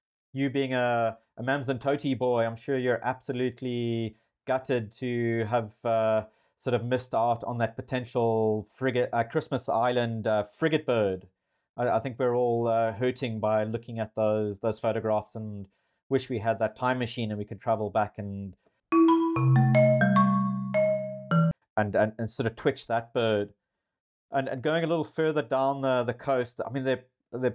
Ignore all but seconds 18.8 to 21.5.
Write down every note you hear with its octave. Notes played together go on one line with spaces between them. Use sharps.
E4
B5
C3
A3
D#5
G3
C#6
D#5
E3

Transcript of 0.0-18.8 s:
you being a, a Amanzimtoti boy, I'm sure you're absolutely gutted to have uh, sort of missed out on that potential frigate, uh, Christmas Island uh, frigate bird. I, I, think we're all uh, hurting by looking at those those photographs and wish we had that time machine and we could travel back and